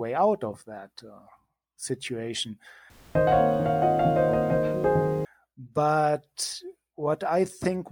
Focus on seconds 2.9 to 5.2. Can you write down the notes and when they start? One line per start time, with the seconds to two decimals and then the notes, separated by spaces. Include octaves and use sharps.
3.15 D#3 C5 D#5
3.27 F#5
3.32 C#5 F5
3.37 A#3
3.59 D#3
3.66 C#5 F5
3.82 F4 D#5 F#5
3.99 C#5 F5
4.05 D#3
4.16 C5 D#5
4.28 A#3
4.33 C5 D#5
4.50 D#3 C5 D#5
4.73 F#3
4.84 G#4 C5
4.95 D#3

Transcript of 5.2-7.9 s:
But what I think